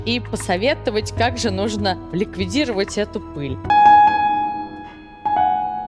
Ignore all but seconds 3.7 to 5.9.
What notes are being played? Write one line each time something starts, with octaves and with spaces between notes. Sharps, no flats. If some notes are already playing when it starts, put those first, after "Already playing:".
Already playing: G#5
G#5
G#5
G#5
F#5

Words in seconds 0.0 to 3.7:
и посоветовать, как же нужно ликвидировать эту пыль.